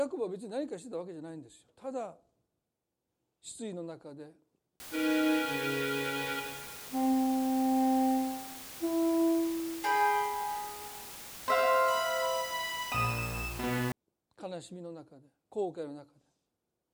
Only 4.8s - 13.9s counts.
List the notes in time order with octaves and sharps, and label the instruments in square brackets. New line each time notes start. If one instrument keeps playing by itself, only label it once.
[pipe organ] C#4 A#4 B4 [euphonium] D#4
[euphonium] C#3
[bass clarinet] C4
E4
[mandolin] G#4 G5 B5
C5 E5 F5
[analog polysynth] B5
[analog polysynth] A#1 E7 [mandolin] D#6
[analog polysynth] B2 B3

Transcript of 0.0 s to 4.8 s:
ヤコブは別に何かしてたわけじゃないんですよ。ただ失意の中で